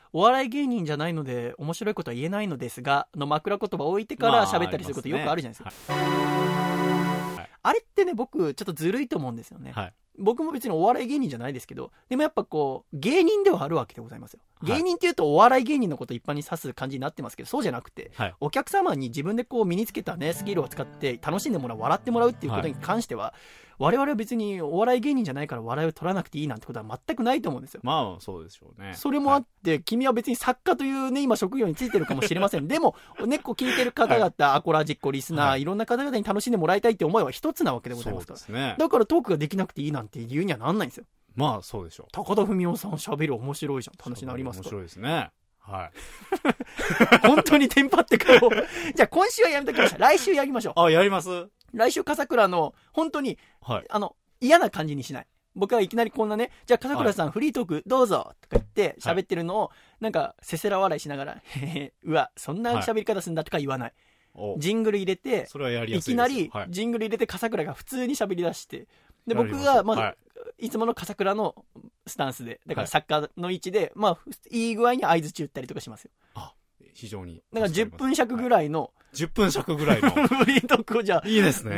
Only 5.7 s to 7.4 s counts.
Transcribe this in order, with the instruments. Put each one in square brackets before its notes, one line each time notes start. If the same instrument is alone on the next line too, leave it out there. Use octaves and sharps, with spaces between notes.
[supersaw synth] D3 F3 F#4 B5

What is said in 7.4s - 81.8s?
はい。あれってね、僕、ちょっとずるいと思うんですよね。はい。僕も別にお笑い芸人じゃないですけど、でもやっぱこう、芸人ではあるわけでございますよ。芸人って言うとお笑い芸人のことを一般に指す感じになってますけど、そうじゃなくて、はい。お客様に自分でこう身につけたね、スキルを使って楽しんでもらう、笑ってもらうっていうことに関しては、我々は別にお笑い芸人じゃないから笑いを取らなくていいなんてことは全くないと思うんですよ。まあ、そうでしょうね。それもあって、君は別に作家というね、今職業についてるかもしれません。でも、ね、こう聞いてる方々、アコラジッコ、リスナー、、はいいろんな方々に楽しんでもらいたいって思いは一つなわけでございますから。ですね。だからトークができなくていいなんて言うにはなんないんですよ。まあ、そうでしょう。高田文夫さん喋る面白いじゃんって話になります。面白いですね。はい。本当にテンパってかよ。じゃあ今週はやめときましょう。来週やりましょう。あ、やります？来週笠倉の、本当に、はい。あの、嫌な感じにしない。僕はいきなりこんなね、じゃあ笠倉さん、フリートークどうぞとか言って喋ってるのを、なんか、せせら笑いしながら、へへ、うわ、そんな喋り方すんだとか言わない。おジングル入れて、それはやりやいすいですよ。きなりはい、ジングル入れて笠倉が普通に喋り出して、で、僕が、まず、、はいつもの笠倉のスタンスで、だからはい作家の位置で、まあ、いい具合に合図中打ったりとかしますよ。非常に。だから10分尺ぐい。らいの10分尺ぐらいの。フリートークをじゃあ、いいですね。